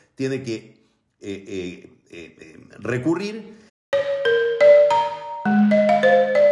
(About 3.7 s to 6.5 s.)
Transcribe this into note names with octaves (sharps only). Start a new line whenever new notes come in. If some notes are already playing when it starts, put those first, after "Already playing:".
C#5
A#4
D5
A#5
G#3
D#5
F5
C5
D5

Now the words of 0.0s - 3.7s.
tiene que eh, eh, recurrir